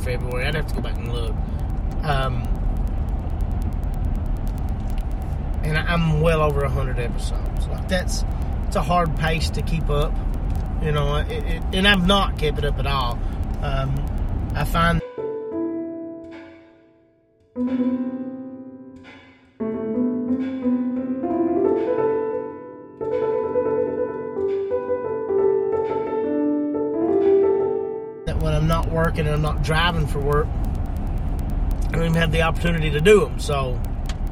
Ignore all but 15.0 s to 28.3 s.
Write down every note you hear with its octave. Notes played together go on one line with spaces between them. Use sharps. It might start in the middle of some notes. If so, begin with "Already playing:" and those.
Already playing: B4
A4
E4
B3
C4
B3
A3
A3
B3
C4
B3
C4
F4
E4
F4
G4
A4
B4
A4
B4
A4
B4
A4
B4
A4
B4
A4
B4
A4
B4
A4
G4
B4
B4
A4
G4
A4
A4
A4
A4
D4
A4
E4
F4
G4
G4
A4
A4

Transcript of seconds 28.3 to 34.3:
that when I'm not working and I'm not driving for work, I don't even have the opportunity to do them. So,